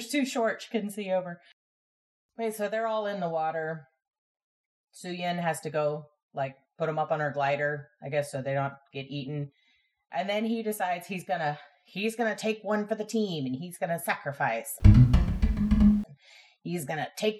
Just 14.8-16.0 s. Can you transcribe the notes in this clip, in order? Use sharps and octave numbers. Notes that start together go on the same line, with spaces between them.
G#2
B2
F3
F#3
A3
G#3
A3
G#3